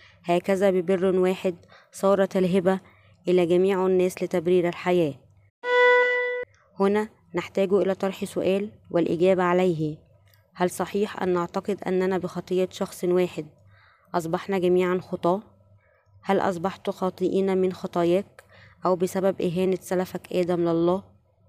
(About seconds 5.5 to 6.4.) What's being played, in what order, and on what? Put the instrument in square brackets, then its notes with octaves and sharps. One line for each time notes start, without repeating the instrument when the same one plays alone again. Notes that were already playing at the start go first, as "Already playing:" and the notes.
[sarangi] B4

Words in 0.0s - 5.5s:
هكذا ببر واحد صارت الهبة إلى جميع الناس لتبرير الحياة.